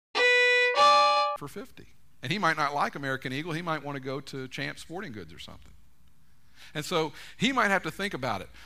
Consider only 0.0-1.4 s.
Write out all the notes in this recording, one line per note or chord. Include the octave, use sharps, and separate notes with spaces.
B4
D5 G#5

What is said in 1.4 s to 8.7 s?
for fifty. And he might not like American Eagle. He might want to go to Champ Sporting Goods or something. And so he might have to think about it.